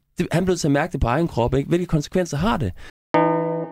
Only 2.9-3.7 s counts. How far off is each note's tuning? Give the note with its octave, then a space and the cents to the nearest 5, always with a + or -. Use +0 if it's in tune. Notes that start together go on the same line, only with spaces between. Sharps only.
E3 +0 D#4 -35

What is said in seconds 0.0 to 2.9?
det, han nødt til at mærke det på egen krop. Ikke? Hvilke konsekvenser har det,